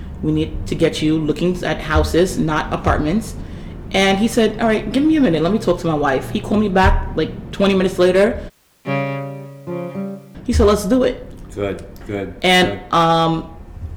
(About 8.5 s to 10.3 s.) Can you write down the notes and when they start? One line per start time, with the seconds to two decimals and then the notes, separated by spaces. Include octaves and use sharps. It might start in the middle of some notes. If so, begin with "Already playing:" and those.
8.86 C#3 G3
9.67 C#3 F3
9.95 G3